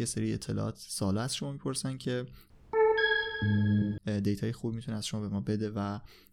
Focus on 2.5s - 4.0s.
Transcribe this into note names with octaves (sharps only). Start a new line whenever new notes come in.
A4
G#6
G#2